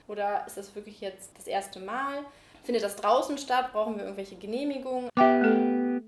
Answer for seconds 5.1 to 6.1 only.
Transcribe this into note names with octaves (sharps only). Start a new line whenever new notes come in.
B3 G4 E5 G5 D6
A3 A4